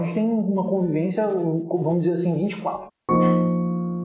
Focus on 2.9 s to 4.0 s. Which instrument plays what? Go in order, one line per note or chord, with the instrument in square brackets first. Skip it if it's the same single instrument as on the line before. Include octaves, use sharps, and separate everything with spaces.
[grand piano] F3 A#3 D#4 C#6